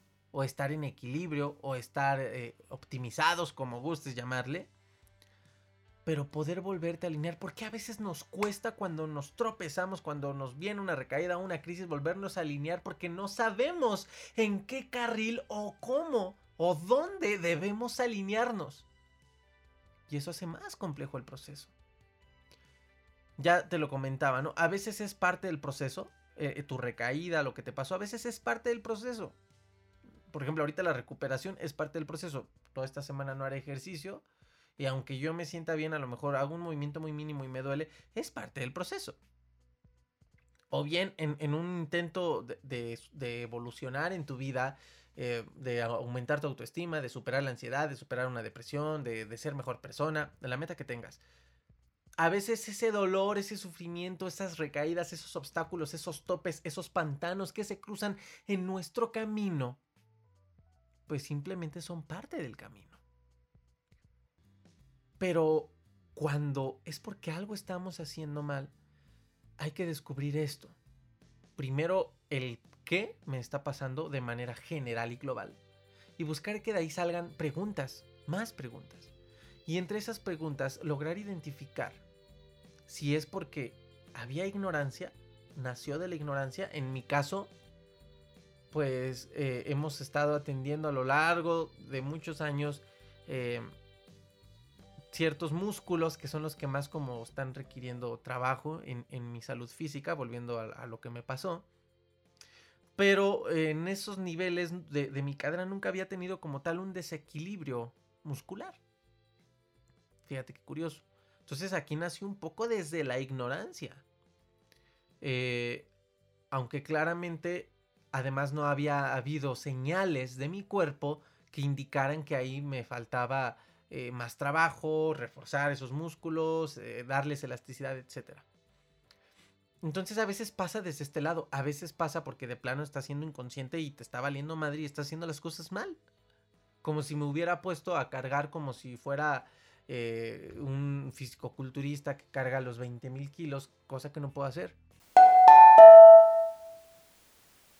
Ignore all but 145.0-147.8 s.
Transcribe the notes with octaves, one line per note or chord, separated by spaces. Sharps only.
F#5
A5
E5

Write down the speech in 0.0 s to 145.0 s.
o estar en equilibrio, o estar eh, optimizados, como gustes llamarle, pero poder volverte a alinear, porque a veces nos cuesta cuando nos tropezamos, cuando nos viene una recaída, una crisis, volvernos a alinear porque no sabemos en qué carril o cómo o dónde debemos alinearnos. Y eso hace más complejo el proceso. Ya te lo comentaba, ¿no? A veces es parte del proceso eh, tu recaída, lo que te pasó, a veces es parte del proceso. Por ejemplo, ahorita la recuperación es parte del proceso. Toda esta semana no haré ejercicio y aunque yo me sienta bien, a lo mejor hago un movimiento muy mínimo y me duele, es parte del proceso. O bien en, un intento de, evolucionar en tu vida, eh, de aumentar tu autoestima, de superar la ansiedad, de superar una depresión, de, ser mejor persona, de la meta que tengas. A veces ese dolor, ese sufrimiento, esas recaídas, esos obstáculos, esos topes, esos pantanos que se cruzan en nuestro camino, pues simplemente son parte del camino. Pero cuando es porque algo estamos haciendo mal, hay que descubrir esto. Primero, el qué me está pasando de manera general y global. Y buscar que de ahí salgan preguntas, más preguntas. Y entre esas preguntas, lograr identificar si es porque había ignorancia, nació de la ignorancia. En mi caso, pues eh, hemos estado atendiendo a lo largo de muchos años eh, ciertos músculos que son los que más como están requiriendo trabajo en, mi salud física, volviendo a, lo que me pasó. Pero en esos niveles de, mi cadera nunca había tenido como tal un desequilibrio muscular. Fíjate qué curioso. Entonces aquí nació un poco desde la ignorancia. Eh, aunque claramente además no había habido señales de mi cuerpo que indicaran que ahí me faltaba eh, más trabajo, reforzar esos músculos, eh, darles elasticidad, etc. Entonces a veces pasa desde este lado, a veces pasa porque de plano estás siendo inconsciente y te está valiendo madre y estás haciendo las cosas mal. Como si me hubiera puesto a cargar como si fuera eh, un fisicoculturista que carga los 20 mil kilos, cosa que no puedo hacer.